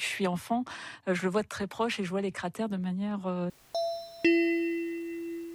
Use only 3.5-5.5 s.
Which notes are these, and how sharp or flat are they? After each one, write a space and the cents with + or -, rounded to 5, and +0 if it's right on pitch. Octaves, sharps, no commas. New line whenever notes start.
E5 +35
E4 +35